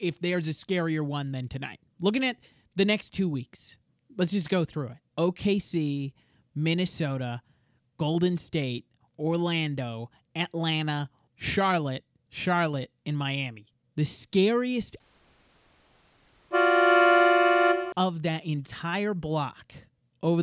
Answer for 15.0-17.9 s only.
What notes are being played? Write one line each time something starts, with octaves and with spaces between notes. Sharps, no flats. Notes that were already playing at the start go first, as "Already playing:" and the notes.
F4 F#4 D5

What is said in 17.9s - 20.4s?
of that entire block over